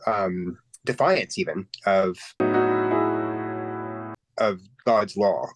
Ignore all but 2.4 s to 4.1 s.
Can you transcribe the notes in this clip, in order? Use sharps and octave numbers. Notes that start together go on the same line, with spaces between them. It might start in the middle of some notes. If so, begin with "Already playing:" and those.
Already playing: A2 F#3 B3 D#4 E4 F#4 G#4 B4
D#4 F#4
E4 G#4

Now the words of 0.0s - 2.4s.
um, defiance even of